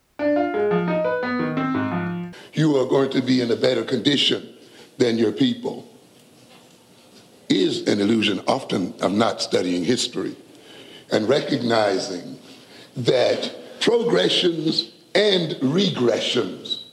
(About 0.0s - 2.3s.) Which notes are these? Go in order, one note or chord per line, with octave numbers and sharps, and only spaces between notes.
D4
F4
G#3
F3
D#4
B4
B3
D#3
C4
G#2
F3